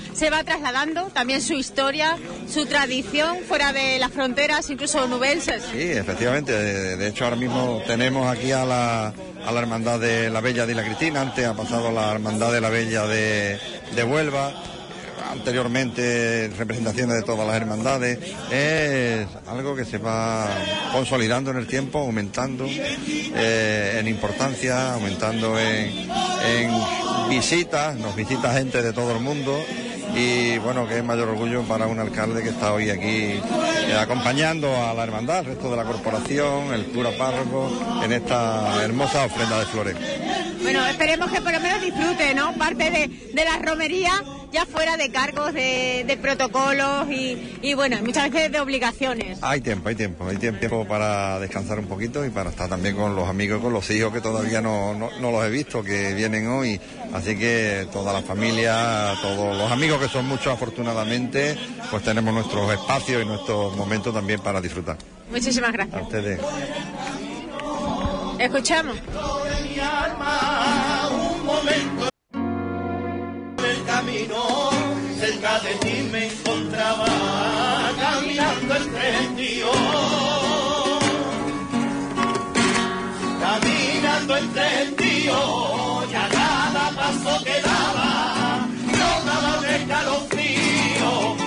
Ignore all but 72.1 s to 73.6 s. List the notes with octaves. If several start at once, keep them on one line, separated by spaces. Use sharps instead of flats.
F#2 A#3 B3 C#4 F4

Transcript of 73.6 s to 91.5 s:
en el camino, cerca de ti me encontraba, caminando entre gentíos. Caminando entre gentíos, ya cada paso que daba, no daba escalofrío,